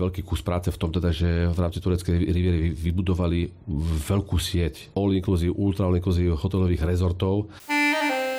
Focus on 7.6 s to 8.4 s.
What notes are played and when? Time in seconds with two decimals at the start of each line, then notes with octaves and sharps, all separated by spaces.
7.69 D4
7.94 D#4
8.01 D4
8.09 C4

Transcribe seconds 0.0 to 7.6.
veľký kus práce v tom, teda, že v rámci tureckej riviery vybudovali veľkú sieť all inclusive, ultra all inclusive hotelových rezortov,